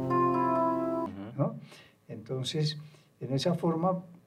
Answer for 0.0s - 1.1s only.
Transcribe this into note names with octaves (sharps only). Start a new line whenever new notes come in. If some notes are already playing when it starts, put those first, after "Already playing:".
Already playing: C3 F3 C4
F4
E4
E4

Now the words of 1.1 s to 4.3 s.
¿no? Entonces, en esa forma